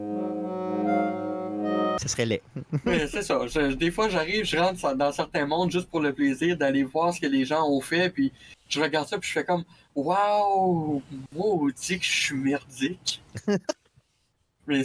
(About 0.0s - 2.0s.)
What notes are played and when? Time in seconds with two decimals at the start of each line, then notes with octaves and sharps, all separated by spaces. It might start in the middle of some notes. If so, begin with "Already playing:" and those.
Already playing: G#2
0.09 F#3
0.35 F#3
0.60 G#2
0.86 F#3 F5
1.11 G#2
1.37 G#2
1.62 F#3 D#5